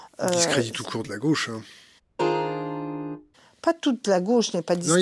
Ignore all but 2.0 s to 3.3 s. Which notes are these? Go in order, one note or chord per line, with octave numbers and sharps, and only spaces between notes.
D#3 D4 F4 G#4 C5 A#5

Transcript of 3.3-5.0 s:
pas toute la gauche n'est pas discréditée.